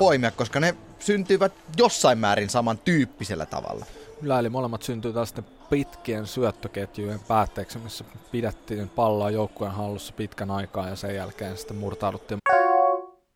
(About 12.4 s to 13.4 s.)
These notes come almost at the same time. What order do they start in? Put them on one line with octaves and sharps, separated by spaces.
C#5 F#4 F4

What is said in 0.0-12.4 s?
poimia, koska ne syntyivät jossain määrin samantyyppisellä tavalla. Kyllä, eli molemmat syntyy tästä pitkien syöttöketjujen päätteeksi, missä pidettiin palloa joukkueen hallussa pitkän aikaa ja sen jälkeen sitten murtauduttiin